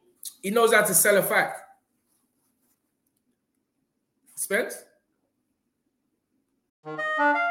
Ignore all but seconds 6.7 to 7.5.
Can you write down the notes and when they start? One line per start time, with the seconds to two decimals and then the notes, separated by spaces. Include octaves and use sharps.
6.85 D#3
6.98 D#5
7.18 D4
7.35 F5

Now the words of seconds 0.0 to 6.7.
He knows how to sell a fact. Spence?